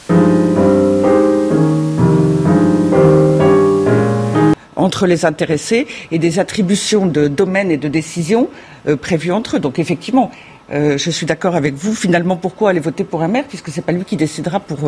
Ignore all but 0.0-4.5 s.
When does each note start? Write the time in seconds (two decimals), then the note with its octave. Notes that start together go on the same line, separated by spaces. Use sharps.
0.09 G2 F3 G#3 D#4
0.56 G2 G3 C4
1.03 G#3 D#4 G4 C5
1.50 D#3 A#3 C#4 G#4
1.98 F2 C3 D#3
2.45 G2 F3 G#3 D#4
2.92 D#3 G3 C4 G4 C5
3.39 G2 G3 C#4 G4 C#5
3.86 A#2 G#3 C#4
4.33 D#3 G#3 D#4 G#4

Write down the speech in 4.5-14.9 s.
entre les intéressés et des attributions de domaines et de décisions euh, prévues entre eux. Donc effectivement, euh, je suis d'accord avec vous. Finalement, pourquoi aller voter pour un maire puisque ce n'est pas lui qui décidera pour